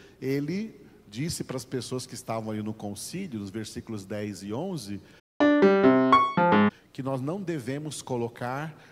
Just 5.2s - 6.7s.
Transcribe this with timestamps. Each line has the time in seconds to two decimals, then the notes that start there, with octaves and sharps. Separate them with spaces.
5.40 D4
5.62 G3
5.84 C3
6.12 C#6
6.37 F3
6.52 G#2